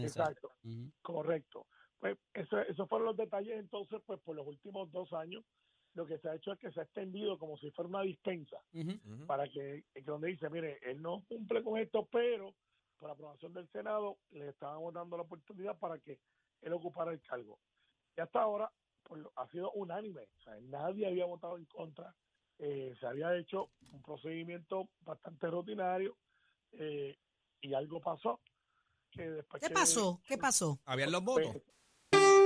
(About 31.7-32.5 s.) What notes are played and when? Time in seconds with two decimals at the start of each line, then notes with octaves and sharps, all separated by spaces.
32.13 G4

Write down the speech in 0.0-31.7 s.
Exacto, correcto. Pues eso, esos fueron los detalles. Entonces, pues por los últimos dos años, lo que se ha hecho es que se ha extendido como si fuera una dispensa. Para que, que donde dice, mire, él no cumple con esto, pero por aprobación del Senado le estábamos dando la oportunidad para que él ocupara el cargo. Y hasta ahora pues, ha sido unánime, o sea, nadie había votado en contra, eh, se había hecho un procedimiento bastante rutinario eh, y algo pasó. Que después ¿Qué que- pasó? ¿Qué pasó? ¿Habían los Pues, votos?